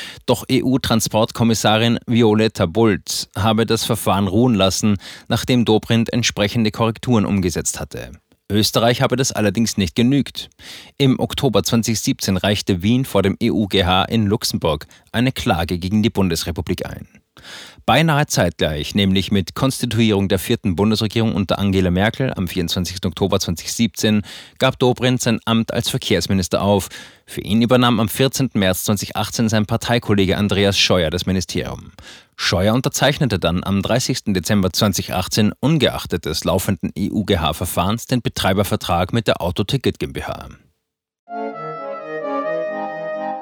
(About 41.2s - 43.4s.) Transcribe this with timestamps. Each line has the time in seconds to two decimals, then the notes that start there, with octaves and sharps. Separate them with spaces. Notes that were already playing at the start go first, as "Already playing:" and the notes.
41.30 A3 C#4 F5
41.52 D#3 E5
41.75 G#3 C#4
41.89 E5
41.98 D#3 D#5
42.21 G#3 C#4 D5
42.44 E3 D#5
42.67 G#3 C4 D#4
42.89 E3
43.12 G#3 C4 D#4